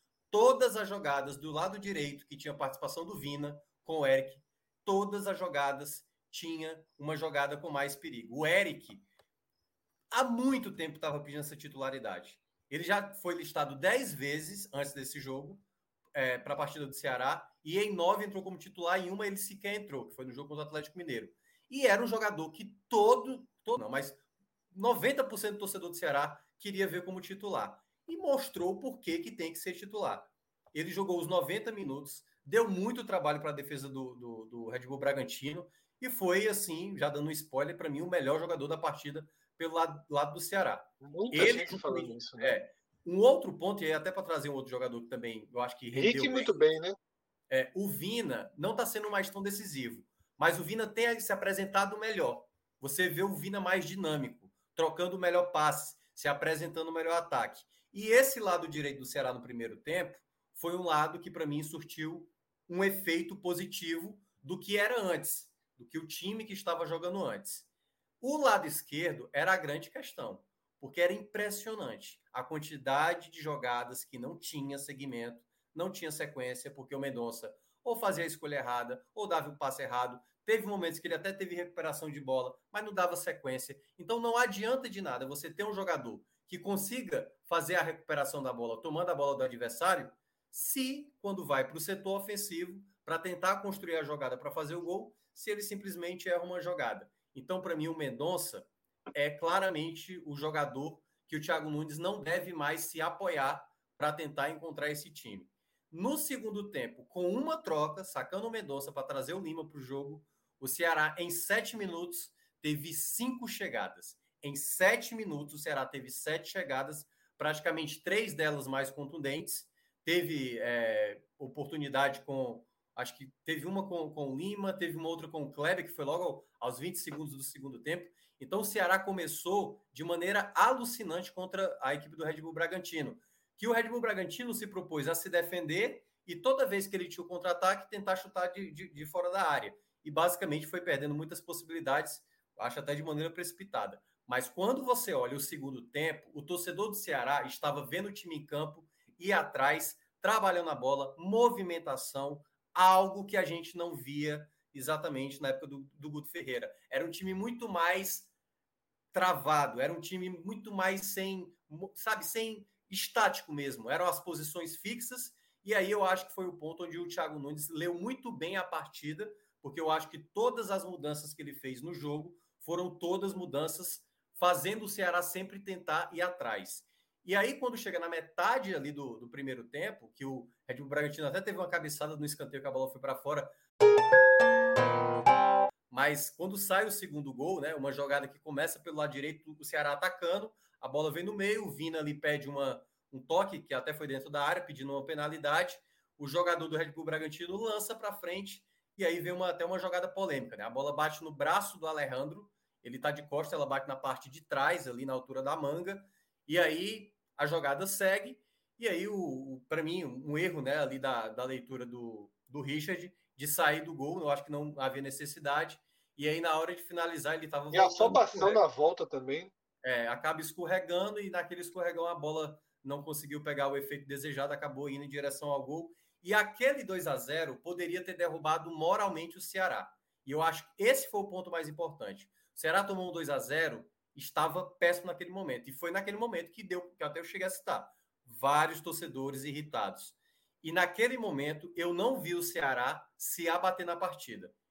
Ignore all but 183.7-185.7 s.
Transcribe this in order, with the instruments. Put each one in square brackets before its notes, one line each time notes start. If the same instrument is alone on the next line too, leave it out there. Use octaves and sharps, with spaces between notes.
[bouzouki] G#4 A#4 G#5
A5
[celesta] C5 G#6
[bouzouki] A#3 A5
A#2 D#3 B3
[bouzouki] G3 C4 [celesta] G#5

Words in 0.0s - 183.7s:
todas as jogadas do lado direito, que tinha participação do Vina com o Eric, todas as jogadas tinha uma jogada com mais perigo. O Eric, há muito tempo, estava pedindo essa titularidade. Ele já foi listado 10 vezes antes desse jogo é, para a partida do Ceará e em nove entrou como titular, em uma ele sequer entrou, que foi no jogo contra o Atlético Mineiro. E era um jogador que todo, todo não, mas 90% do torcedor do Ceará queria ver como titular. E mostrou por que, que tem que ser titular. Ele jogou os 90 minutos, deu muito trabalho para a defesa do, do, do Red Bull Bragantino e foi, assim, já dando um spoiler, para mim, o melhor jogador da partida pelo lado, lado do Ceará. Muita ele gente falando isso, né? É, um outro ponto, e até para trazer um outro jogador que também eu acho que rendeu Rick muito bem, né? É, o Vina não está sendo mais tão decisivo, mas o Vina tem se apresentado melhor. Você vê o Vina mais dinâmico, trocando o melhor passe, se apresentando o melhor ataque. E esse lado direito do Ceará no primeiro tempo foi um lado que, para mim, surtiu um efeito positivo do que era antes, do que o time que estava jogando antes. O lado esquerdo era a grande questão, porque era impressionante a quantidade de jogadas que não tinha segmento, não tinha sequência, porque o Mendonça ou fazia a escolha errada, ou dava o passe errado. Teve momentos que ele até teve recuperação de bola, mas não dava sequência. Então não adianta de nada você ter um jogador que consiga fazer a recuperação da bola, tomando a bola do adversário, se quando vai para o setor ofensivo, para tentar construir a jogada para fazer o gol, se ele simplesmente erra uma jogada. Então, para mim, o Mendonça é claramente o jogador que o Thiago Nunes não deve mais se apoiar para tentar encontrar esse time. No segundo tempo, com uma troca, sacando o Mendonça para trazer o Lima para o jogo, o Ceará, em sete minutos, teve cinco chegadas. Em sete minutos, o Ceará teve sete chegadas, praticamente três delas mais contundentes. Teve é, oportunidade com Acho que teve uma com, com o Lima, teve uma outra com o Kleber, que foi logo aos 20 segundos do segundo tempo. Então o Ceará começou de maneira alucinante contra a equipe do Red Bull Bragantino. Que o Red Bull Bragantino se propôs a se defender e toda vez que ele tinha o contra-ataque, tentar chutar de, de, de fora da área. E basicamente foi perdendo muitas possibilidades, acho até de maneira precipitada. Mas quando você olha o segundo tempo, o torcedor do Ceará estava vendo o time em campo, e atrás, trabalhando a bola, movimentação, algo que a gente não via exatamente na época do, do Guto Ferreira. Era um time muito mais travado, era um time muito mais sem, sabe, sem estático mesmo. Eram as posições fixas, e aí eu acho que foi o ponto onde o Thiago Nunes leu muito bem a partida, porque eu acho que todas as mudanças que ele fez no jogo foram todas mudanças fazendo o Ceará sempre tentar ir atrás. E aí, quando chega na metade ali do, do primeiro tempo, que o Red Bull Bragantino até teve uma cabeçada no escanteio que a bola foi para fora,